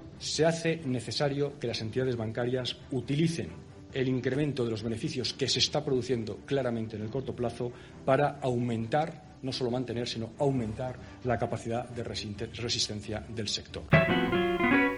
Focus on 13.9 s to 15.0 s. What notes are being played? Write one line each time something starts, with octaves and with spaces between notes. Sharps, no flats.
D#3 F#3 C#5 E5
A2 F3 B3 C4 E4 F#4
F#3 F4
B3 F4
C#4 F#4 B4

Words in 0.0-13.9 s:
Se hace necesario que las entidades bancarias utilicen el incremento de los beneficios que se está produciendo claramente en el corto plazo para aumentar no solo mantener, sino aumentar la capacidad de resistencia del sector.